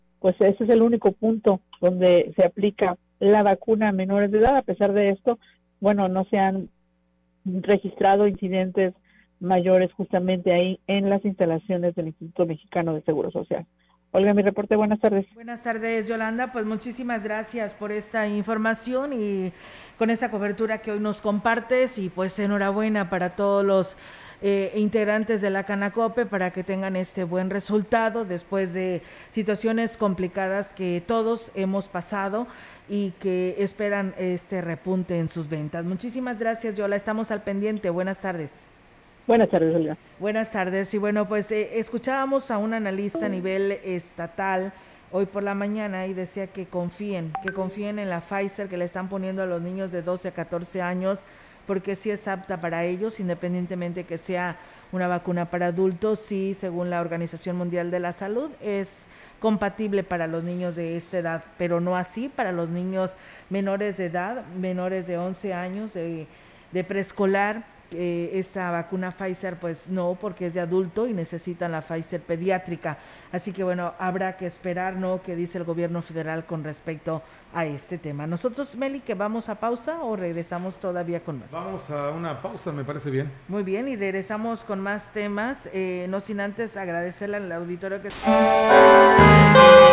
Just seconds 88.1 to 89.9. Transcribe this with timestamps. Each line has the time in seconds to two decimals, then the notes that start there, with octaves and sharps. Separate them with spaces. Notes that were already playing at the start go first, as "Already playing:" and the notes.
88.24 A3 D5 G5
88.69 C4 C#4 G4 A4 F#5 B5
89.18 D#2 G#3 G#4
89.55 F#3 B4 C5 G#5 D6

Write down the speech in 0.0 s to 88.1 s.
pues ese es el único punto donde se aplica la vacuna a menores de edad. A pesar de esto, bueno, no se han registrado incidentes mayores justamente ahí en las instalaciones del Instituto Mexicano de Seguro Social. Olga, mi reporte, buenas tardes. Buenas tardes, Yolanda. Pues muchísimas gracias por esta información y con esta cobertura que hoy nos compartes y pues enhorabuena para todos los eh, integrantes de la Canacope para que tengan este buen resultado después de situaciones complicadas que todos hemos pasado y que esperan este repunte en sus ventas. Muchísimas gracias, Yola. Estamos al pendiente. Buenas tardes. Buenas tardes, Olga. Buenas tardes. Y bueno, pues eh, escuchábamos a un analista a nivel estatal hoy por la mañana y decía que confíen, que confíen en la Pfizer que le están poniendo a los niños de 12 a 14 años, porque sí es apta para ellos, independientemente que sea una vacuna para adultos, sí, según la Organización Mundial de la Salud, es compatible para los niños de esta edad, pero no así para los niños menores de edad, menores de 11 años, de, de preescolar esta vacuna Pfizer, pues no, porque es de adulto y necesitan la Pfizer pediátrica. Así que bueno, habrá que esperar, ¿no? ¿Qué dice el gobierno federal con respecto a este tema? Nosotros, Meli, que vamos a pausa o regresamos todavía con más. Vamos a una pausa, me parece bien. Muy bien, y regresamos con más temas, eh, no sin antes agradecerle al auditorio que